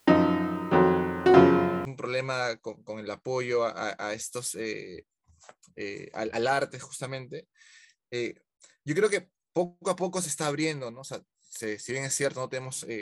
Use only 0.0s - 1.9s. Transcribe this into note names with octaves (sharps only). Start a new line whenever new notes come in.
F#2 F3 D#4
F2 D#3 F#3
F#4
F#2 C#3 F3 F4